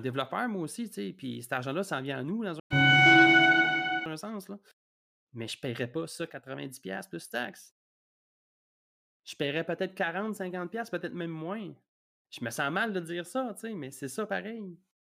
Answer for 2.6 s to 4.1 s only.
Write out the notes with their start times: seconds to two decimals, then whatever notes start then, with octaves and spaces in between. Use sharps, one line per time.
2.73 C#3 F#5
3.06 E4